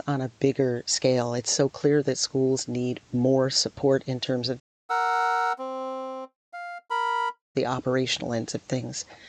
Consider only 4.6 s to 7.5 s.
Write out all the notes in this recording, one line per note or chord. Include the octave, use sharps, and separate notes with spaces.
A#4 F#5 E6
C4
F5
A#4 B5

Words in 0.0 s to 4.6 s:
on a bigger scale. It's so clear that schools need more support in terms of